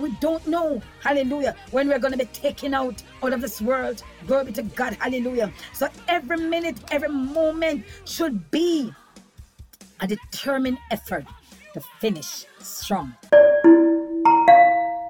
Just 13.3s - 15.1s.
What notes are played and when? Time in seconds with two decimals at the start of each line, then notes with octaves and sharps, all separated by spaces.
13.33 D5
13.64 E4
14.25 A#5
14.48 F5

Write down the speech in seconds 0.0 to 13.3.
We don't know, hallelujah, when we're going to be taken out out of this world. Glory be to God. Hallelujah. So every minute, every moment should be a determined effort to finish strong.